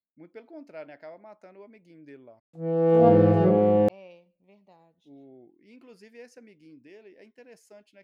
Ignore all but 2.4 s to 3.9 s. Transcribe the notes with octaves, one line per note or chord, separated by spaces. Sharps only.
E3
A3
G#2 A#3
G#2 F#3